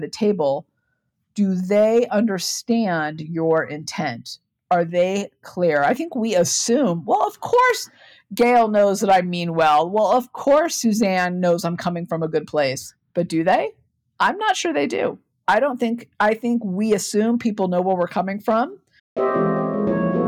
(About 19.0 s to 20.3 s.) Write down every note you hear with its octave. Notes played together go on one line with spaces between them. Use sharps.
G4 C5 C#5 D#5 E5
E3 G#3 C4 F4 A4 D5
C#5
G#3 A#4
F3 A#3 D#4 E4 C#5
G3 B3 F4 F#4 A4 B4